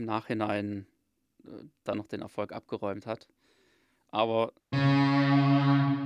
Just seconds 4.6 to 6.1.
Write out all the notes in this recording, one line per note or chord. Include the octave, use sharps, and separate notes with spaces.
C#3